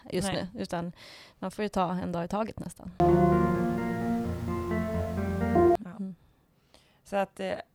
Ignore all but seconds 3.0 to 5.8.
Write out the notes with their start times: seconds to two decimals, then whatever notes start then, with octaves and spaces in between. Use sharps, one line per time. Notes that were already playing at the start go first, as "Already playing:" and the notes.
Already playing: D#2 F3 F4
3.08 F#3
3.32 A#3
3.55 A#2
3.78 A#3
4.01 A#2
4.24 F2
4.48 F3
4.71 A3
4.94 F2
5.17 G3
5.41 A#3
5.55 F4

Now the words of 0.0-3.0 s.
just Nej. nu, utan man får ju ta en dag i taget nästan.